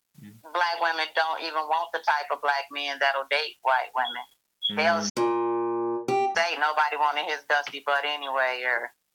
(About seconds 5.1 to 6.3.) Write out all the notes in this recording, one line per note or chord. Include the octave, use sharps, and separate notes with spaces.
A#2
G4